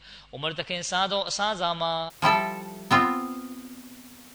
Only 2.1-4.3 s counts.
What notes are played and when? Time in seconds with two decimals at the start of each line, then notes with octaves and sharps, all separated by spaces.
2.22 F3 G3 E4 A4
2.91 B3 C4 F4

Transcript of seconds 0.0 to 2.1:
အိုမာတခင်စားသောအစားအစာမှာ